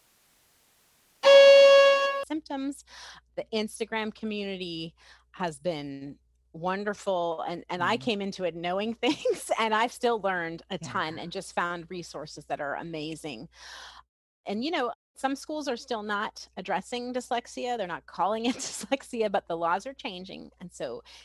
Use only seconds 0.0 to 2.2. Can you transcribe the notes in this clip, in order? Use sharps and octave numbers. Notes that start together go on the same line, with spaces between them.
C#5